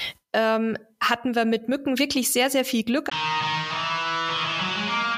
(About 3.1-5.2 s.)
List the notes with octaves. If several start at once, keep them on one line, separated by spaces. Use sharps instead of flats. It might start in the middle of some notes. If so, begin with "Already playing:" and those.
D#3
D#3
E3
D#3
E3
F#3
G#3
A#3